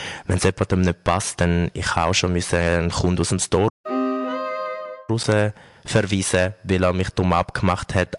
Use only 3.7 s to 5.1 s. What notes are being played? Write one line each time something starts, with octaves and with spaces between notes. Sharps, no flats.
C4 G4 D#5
C5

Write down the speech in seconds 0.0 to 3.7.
wenn es jemandem nicht passt, dann ich auch schon müssen einen Kunden aus dem Store